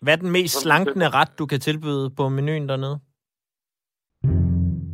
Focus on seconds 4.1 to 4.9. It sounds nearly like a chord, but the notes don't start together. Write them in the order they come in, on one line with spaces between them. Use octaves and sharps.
C3 D#3 F2